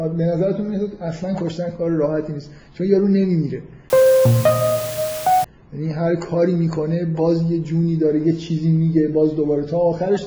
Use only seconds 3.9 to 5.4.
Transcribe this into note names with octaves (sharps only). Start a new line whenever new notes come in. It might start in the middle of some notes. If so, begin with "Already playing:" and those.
C5
A#2
D#5
F#5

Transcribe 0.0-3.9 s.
به نظرتون میاد اصلا کشتن کار راحتی نیست. چون یارو نمیمیره.